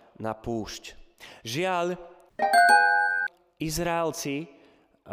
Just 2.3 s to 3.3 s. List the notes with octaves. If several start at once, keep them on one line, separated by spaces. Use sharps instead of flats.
D#5 G5
F5 F#6 G6
B4 G#5 G6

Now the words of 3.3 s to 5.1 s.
Izraelci